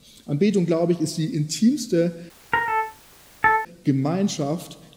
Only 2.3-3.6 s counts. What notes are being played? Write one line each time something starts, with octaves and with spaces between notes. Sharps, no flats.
A#4
A4
A4